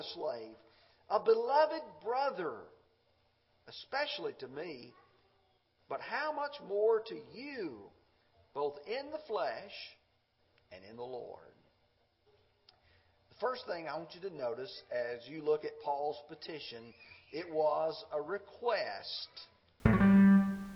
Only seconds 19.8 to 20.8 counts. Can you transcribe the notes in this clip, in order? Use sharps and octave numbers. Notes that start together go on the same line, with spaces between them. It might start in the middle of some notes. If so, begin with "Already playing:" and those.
A2
F#3
G3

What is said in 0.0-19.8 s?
a slave, a beloved brother, especially to me, but how much more to you, both in the flesh and in the Lord. The First thing I want you to notice as you look at Paul's petition, it was a request,